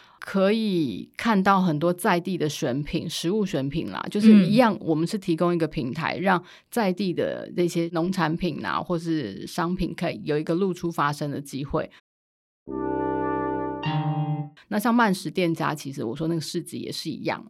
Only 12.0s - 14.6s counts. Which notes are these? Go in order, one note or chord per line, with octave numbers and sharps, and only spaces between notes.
C2 D4
D3 D#3 A#5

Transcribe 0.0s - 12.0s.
可以看到很多在地的选品、食物选品啦，就是一样，我们是提供一个平台，让在地的那些农产品啊，或是商品，可以有一个露出发声的机会。